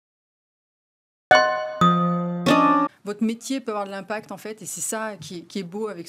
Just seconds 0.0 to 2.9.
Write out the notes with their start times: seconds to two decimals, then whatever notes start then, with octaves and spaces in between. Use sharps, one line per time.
1.31 D#5 F#5 C6
1.81 F3 D#6
2.46 C#4 D4 D#5